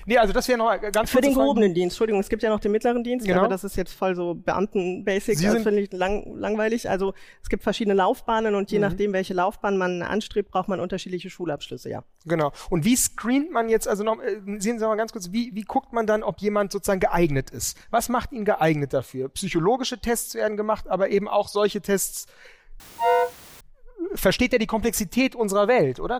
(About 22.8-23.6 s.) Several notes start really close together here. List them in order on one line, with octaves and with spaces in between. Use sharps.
A#5 F5 B4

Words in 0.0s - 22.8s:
Nee, also das wäre noch ganz Für den gehobenen Dienst, Entschuldigung, es gibt ja noch den mittleren Dienst, Genau. aber das ist jetzt voll so Beamten-Basic, Sie das finde ich lang, langweilig. Also es gibt verschiedene Laufbahnen und Mhm. je nachdem, welche Laufbahn man anstrebt, braucht man unterschiedliche Schulabschlüsse, ja. Genau. Und wie screent man jetzt, also noch, äh, sehen Sie mal ganz kurz, wie, wie guckt man dann, ob jemand sozusagen geeignet ist? Was macht ihn geeignet dafür? Psychologische Tests werden gemacht, aber eben auch solche Tests.